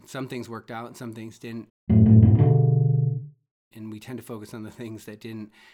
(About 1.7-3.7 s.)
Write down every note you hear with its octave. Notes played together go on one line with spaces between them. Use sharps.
F#2 A2
F#2 A2
G#2 B2
B2 D3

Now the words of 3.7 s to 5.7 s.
And we tend to focus on the things that didn't.